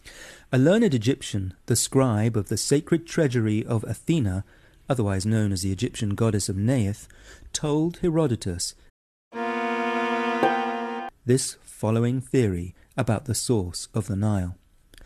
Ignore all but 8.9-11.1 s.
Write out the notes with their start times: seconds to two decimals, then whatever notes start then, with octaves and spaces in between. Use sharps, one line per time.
9.34 A#3 B3 F4
10.43 G5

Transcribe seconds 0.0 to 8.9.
A learned Egyptian, the scribe of the sacred treasury of Athena, otherwise known as the Egyptian goddess of Neith, told Herodotus